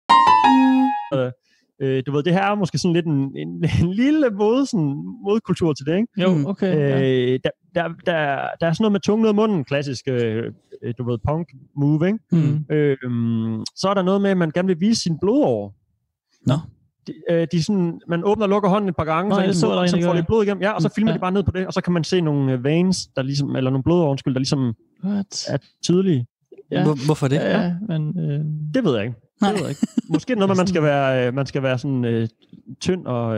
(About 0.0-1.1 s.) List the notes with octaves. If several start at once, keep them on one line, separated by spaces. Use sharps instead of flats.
A#5 C6
A5 B5
C4 G#5 A#5